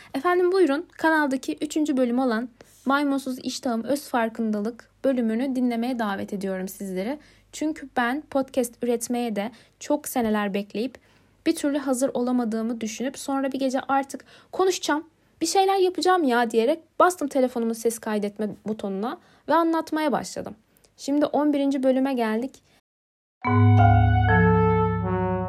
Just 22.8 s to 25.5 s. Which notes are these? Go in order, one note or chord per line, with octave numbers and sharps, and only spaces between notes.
G#2 B3 F#5
D2 F5 G5
F3 A4
F#3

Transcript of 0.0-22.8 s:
efendim buyurun kanaldaki 3. bölüm olan Maymunsuz İştahım Öz Farkındalık bölümünü dinlemeye davet ediyorum sizleri. Çünkü ben podcast üretmeye de çok seneler bekleyip bir türlü hazır olamadığımı düşünüp sonra bir gece artık konuşacağım, bir şeyler yapacağım ya diyerek bastım telefonumun ses kaydetme butonuna ve anlatmaya başladım. Şimdi 11. bölüme geldik